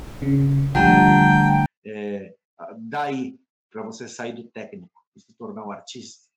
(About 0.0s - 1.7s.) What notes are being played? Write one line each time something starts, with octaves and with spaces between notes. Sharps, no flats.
C#3
D3 F3 G3 A3 F#5 G5 A5 A#5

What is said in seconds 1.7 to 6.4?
é, daí para você sair do técnico e se tornar um artista,